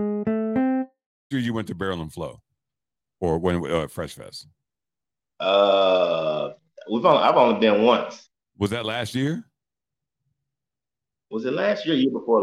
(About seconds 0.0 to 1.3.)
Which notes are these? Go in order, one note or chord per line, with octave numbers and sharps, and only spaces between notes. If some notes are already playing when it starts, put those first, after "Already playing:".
Already playing: G#3
A3
C4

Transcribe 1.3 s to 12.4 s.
year you went to Barrel and Flow, or when uh, Fresh Fest? Uh, we've only I've only been once. Was that last year? Was it last year? Year before